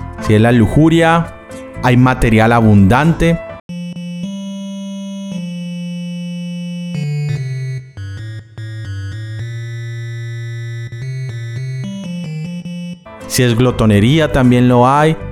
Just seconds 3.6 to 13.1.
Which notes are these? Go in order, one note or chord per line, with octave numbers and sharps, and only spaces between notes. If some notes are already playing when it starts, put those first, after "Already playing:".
F3
F3
G3
F3
D3
A#2
C3
G2
A2
A2
G2
A2
A#2
A#2
C3
A#2
C3
G3
F3
D#3
F3
F3